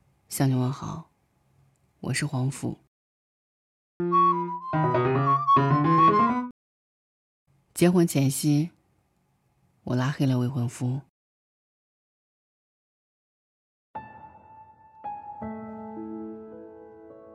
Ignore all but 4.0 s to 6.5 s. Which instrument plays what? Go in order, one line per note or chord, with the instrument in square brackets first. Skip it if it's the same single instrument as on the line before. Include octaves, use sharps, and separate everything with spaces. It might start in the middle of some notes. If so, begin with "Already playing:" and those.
Already playing: [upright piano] F3
[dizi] C#6
B5
B5
C6
[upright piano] D#3 [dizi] B5
[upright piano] B2
[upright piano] B2 [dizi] A#5
[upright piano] C3
[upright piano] C#3 [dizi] D6
[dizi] C#6
D6
C#6
[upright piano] C#3 [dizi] B5
[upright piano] D3 [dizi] C6
[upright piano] E3 [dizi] C6
[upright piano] E3 [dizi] C#6
[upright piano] G#3
[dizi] C6
[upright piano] A#3
[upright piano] B3 [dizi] B5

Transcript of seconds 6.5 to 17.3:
结婚前夕，我拉黑了未婚夫。